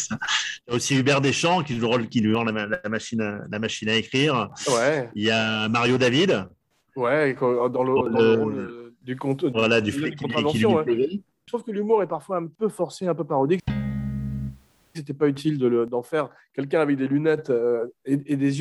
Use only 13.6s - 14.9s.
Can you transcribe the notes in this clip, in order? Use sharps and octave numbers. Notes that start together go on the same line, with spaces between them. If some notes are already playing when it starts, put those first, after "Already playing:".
C2 G#3